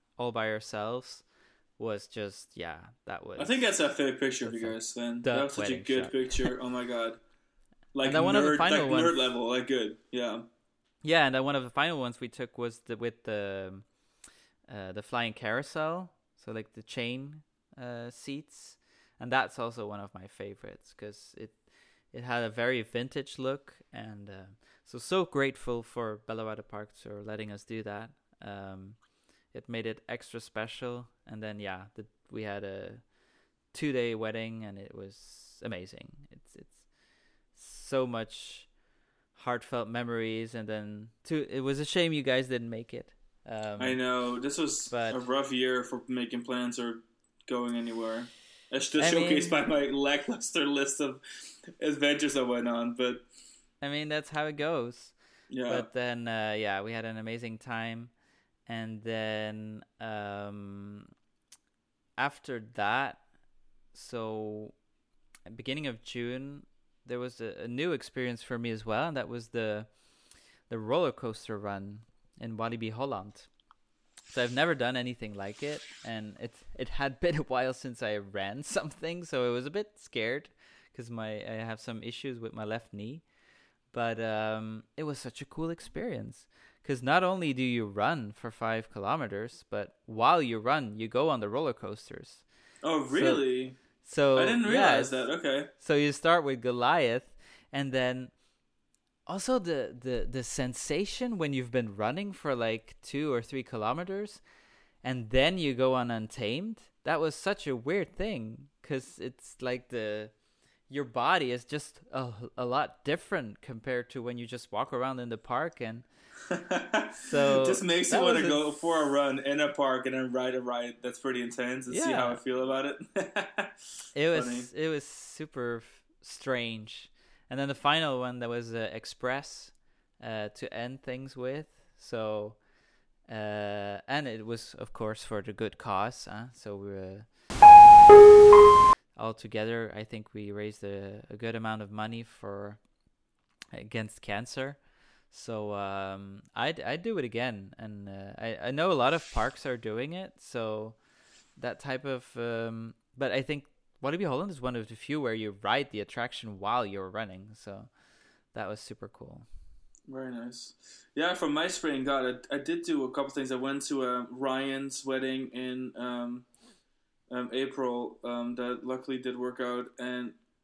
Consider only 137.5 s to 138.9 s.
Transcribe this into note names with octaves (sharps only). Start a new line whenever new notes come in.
G#5
G#4
C6